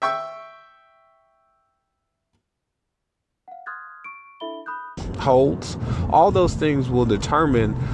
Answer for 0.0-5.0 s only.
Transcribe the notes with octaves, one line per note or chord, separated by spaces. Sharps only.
E5 G5 C#6 E6
F5 F#5
C6 D#6 F6 F#6 G#6 A6
C#6 D7
D4 E4 A4 E5 B5 G7
B5 D#6 F#6 G6